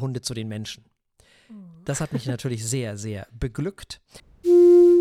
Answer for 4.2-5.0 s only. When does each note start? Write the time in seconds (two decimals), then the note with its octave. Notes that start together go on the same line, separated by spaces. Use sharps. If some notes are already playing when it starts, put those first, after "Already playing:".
4.45 F4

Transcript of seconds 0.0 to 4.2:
Hunde zu den Menschen. Das hat mich natürlich sehr, sehr beglückt.